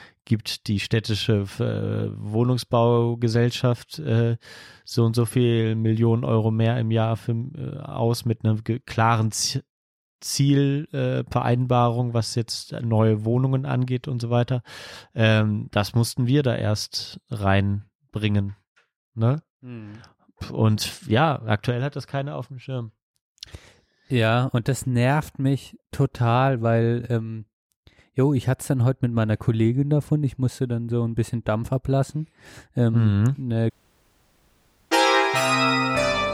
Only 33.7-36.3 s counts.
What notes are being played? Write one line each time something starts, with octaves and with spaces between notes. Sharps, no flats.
E4 G4 A#4 C5 G#5 A#5
C3 A#4 E5 D#6 D#7
G1 D5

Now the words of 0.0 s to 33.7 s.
gibt die städtische äh, Wohnungsbaugesellschaft so und so viel Millionen Euro mehr im Jahr für, aus mit einer ge- klaren Z Zielvereinbarung, äh, Vereinbarung, was jetzt neue Wohnungen angeht und so weiter. Ähm, das mussten wir da erst reinbringen. Ne? Und ja, aktuell hat das keiner auf dem Schirm. Ja, und das nervt mich total, weil, ähm, jo, ich hatte es dann heute mit meiner Kollegin davon. Ich musste dann so ein bisschen Dampf ablassen. Ähm, Mhm. Eine